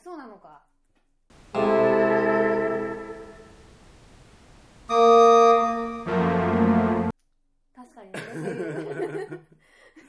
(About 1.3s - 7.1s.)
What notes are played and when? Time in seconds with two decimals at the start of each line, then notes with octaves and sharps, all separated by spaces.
1.55 C3 G#3 E4 A4
4.90 A#3 D6 D#6
6.05 F#2 F3 A3 A#3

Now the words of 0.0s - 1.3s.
そうなのか